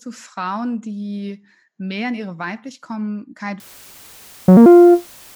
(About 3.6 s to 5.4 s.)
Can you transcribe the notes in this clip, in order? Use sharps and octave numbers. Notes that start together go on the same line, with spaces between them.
F#3
A#3
F4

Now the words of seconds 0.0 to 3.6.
du Frauen, die mehr in ihre Weiblichkeit